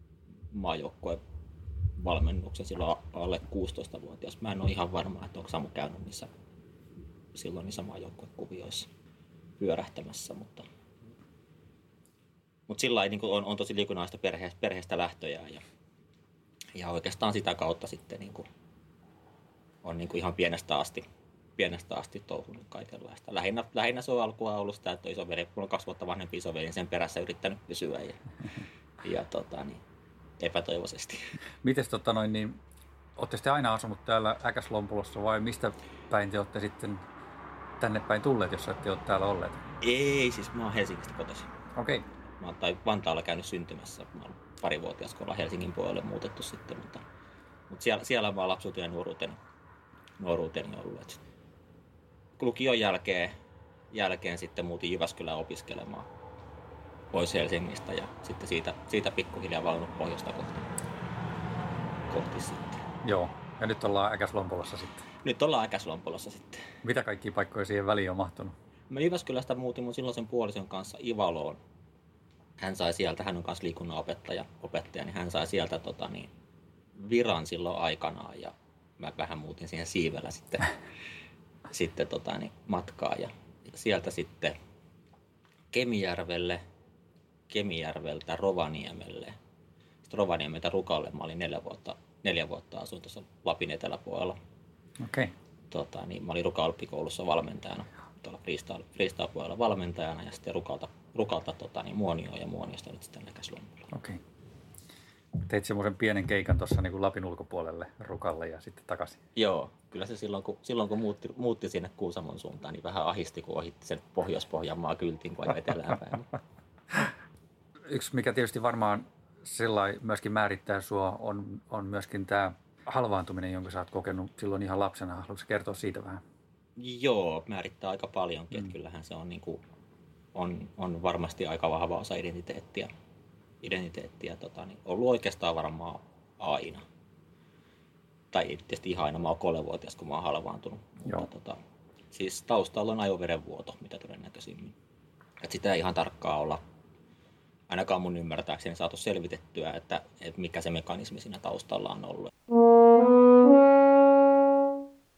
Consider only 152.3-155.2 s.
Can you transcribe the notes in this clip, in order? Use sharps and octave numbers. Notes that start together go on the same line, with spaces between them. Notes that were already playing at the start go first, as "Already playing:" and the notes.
A#3
B3
C#4